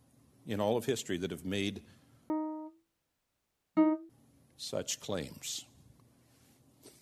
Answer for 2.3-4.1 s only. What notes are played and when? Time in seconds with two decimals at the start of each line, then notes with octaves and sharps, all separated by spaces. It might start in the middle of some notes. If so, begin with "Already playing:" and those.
Already playing: D#4
3.77 D#4